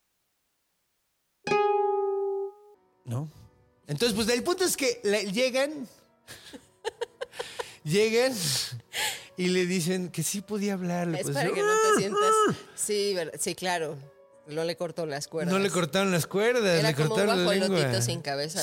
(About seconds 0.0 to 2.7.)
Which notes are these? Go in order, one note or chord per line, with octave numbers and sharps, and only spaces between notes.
G4 G#4 G#5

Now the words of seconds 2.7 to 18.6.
No. Entonces, pues el punto es que llegan. llegan y le dicen que sí podía hablar. Es pues, para que no te sientas. Sí, sí, claro. No le cortó las cuerdas. No le cortaron las cuerdas, Era le como un cortaron guajolotito sin cabeza.